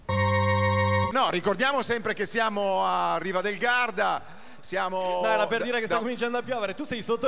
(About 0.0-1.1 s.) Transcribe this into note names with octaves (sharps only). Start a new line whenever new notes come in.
G2 C5 A#5 C#6